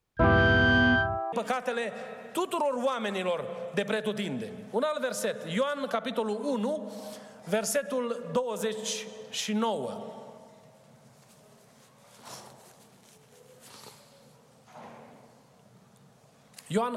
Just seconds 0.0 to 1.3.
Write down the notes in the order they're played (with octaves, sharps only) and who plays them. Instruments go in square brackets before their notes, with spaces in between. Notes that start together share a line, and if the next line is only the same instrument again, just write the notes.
[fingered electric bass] C2 F2 G#2 [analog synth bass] B3 [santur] E4 G4 [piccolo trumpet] G6